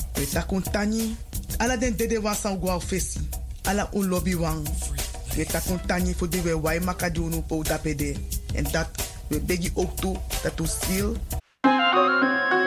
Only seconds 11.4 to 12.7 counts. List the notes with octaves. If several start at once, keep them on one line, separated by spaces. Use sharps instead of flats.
C4 G#5
F5
F#4 C#5 D#6
F6
C4 G#6
F#4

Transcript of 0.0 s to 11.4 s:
We takun tani. Ala den dede wan san gwa fesi. Ala un lobby wang. We takun tani voor die we wai makadunu po tapede. En dat we begi ook toe dat u ziel